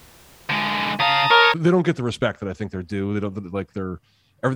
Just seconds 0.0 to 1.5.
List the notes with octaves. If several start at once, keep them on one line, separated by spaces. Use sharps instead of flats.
D3 G#3
C#3 F5 A5 A#5 D#6
A#4 C#5